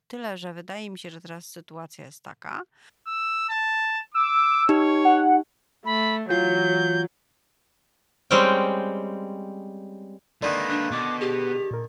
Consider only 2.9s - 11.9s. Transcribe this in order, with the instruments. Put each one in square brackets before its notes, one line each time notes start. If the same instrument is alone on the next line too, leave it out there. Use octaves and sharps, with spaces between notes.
[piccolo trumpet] E6
A5
[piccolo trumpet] D6 [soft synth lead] E6
[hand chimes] D#4 G4 [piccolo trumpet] C#5
[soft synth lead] F#5
[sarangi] A3 [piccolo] B5
[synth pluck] E3 F4 [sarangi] F#3 [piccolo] G6
[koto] G3 G#3 C4 C#4 G5
[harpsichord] D3 D#3 [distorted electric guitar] A#3 B4 [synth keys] D5
[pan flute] D4 [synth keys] F#6
[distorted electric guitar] B2 [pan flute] D6
[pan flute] G4 [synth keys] G#4
[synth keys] A#2 A#4